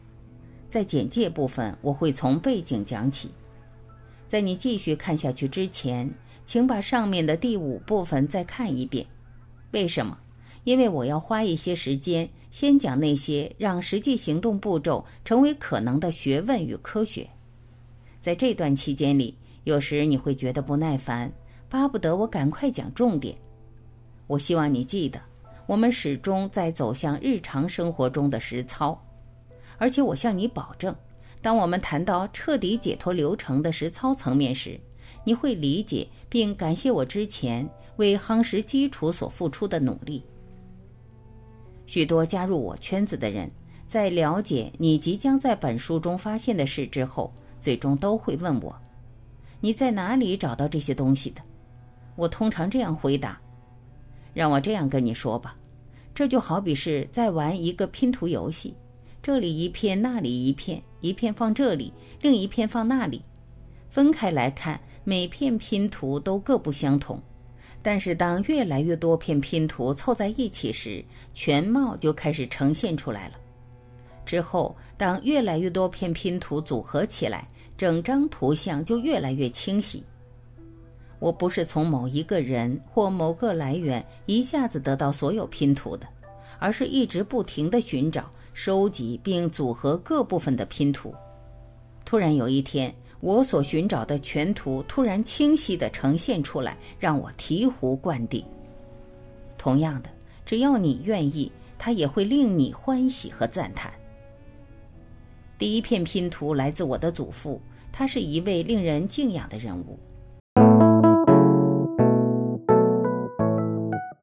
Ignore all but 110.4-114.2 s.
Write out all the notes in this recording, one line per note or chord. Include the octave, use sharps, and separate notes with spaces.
A2 A3 B3
E4
E4
C#3 F#3 A3 E4
B2 A3
B2 F#3 A3 A4
B4
A2 E3 A3 C#5
E5
F#5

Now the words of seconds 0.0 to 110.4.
在简介部分，我会从背景讲起。在你继续看下去之前，请把上面的第五部分再看一遍。为什么？因为我要花一些时间。先讲那些让实际行动步骤成为可能的学问与科学。在这段期间里，有时你会觉得不耐烦，巴不得我赶快讲重点。我希望你记得，我们始终在走向日常生活中的实操。而且我向你保证，当我们谈到彻底解脱流程的实操层面时，你会理解并感谢我之前为夯实基础所付出的努力。许多加入我圈子的人，在了解你即将在本书中发现的事之后，最终都会问我：“你在哪里找到这些东西的？”我通常这样回答：“让我这样跟你说吧，这就好比是在玩一个拼图游戏，这里一片，那里一片，一片放这里，另一片放那里，分开来看，每片拼图都各不相同。”但是，当越来越多片拼图凑在一起时，全貌就开始呈现出来了。之后，当越来越多片拼图组合起来，整张图像就越来越清晰。我不是从某一个人或某个来源一下子得到所有拼图的，而是一直不停地寻找、收集并组合各部分的拼图。突然有一天。我所寻找的全图突然清晰地呈现出来，让我醍醐灌顶。同样的，只要你愿意，它也会令你欢喜和赞叹。第一片拼图来自我的祖父，他是一位令人敬仰的人物。